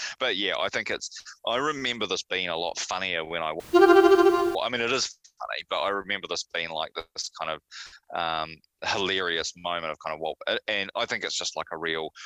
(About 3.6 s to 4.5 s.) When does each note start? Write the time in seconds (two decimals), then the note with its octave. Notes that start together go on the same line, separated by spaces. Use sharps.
3.73 F4
3.80 G4
3.87 F4
3.94 G4
4.02 F4
4.09 G4
4.17 F4
4.24 G4
4.31 F4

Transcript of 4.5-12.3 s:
I mean, it is funny, but I remember this being like this kind of um, hilarious moment of kind of Walt. And I think it's just like a real,